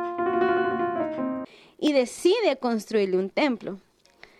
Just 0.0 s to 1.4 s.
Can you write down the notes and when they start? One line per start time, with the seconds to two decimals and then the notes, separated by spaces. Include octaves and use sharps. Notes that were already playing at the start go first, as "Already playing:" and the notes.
Already playing: F4
0.18 F4
0.26 F#4
0.33 F4
0.41 F#4
0.48 F4
0.56 F#4
0.64 F4
0.71 F#4
0.79 F4
0.95 E4
1.00 D#4
1.18 C4